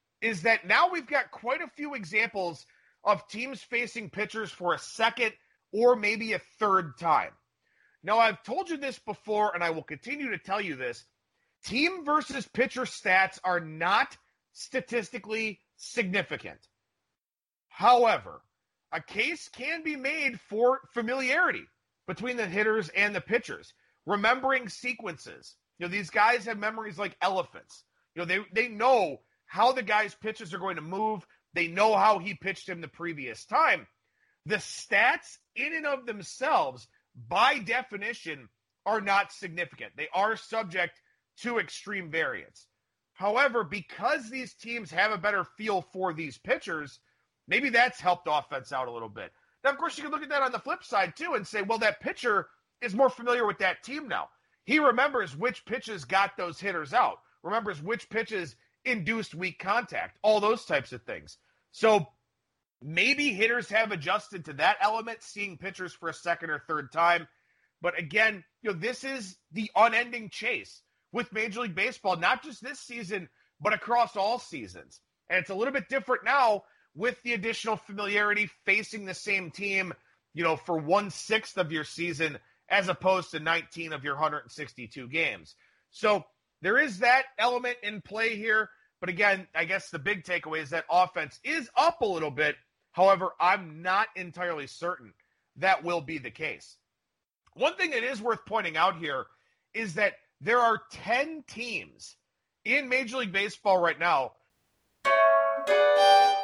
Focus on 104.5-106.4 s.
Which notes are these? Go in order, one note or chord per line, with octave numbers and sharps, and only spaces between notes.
A3 C#4
G#4 B4 D5 F#5
G5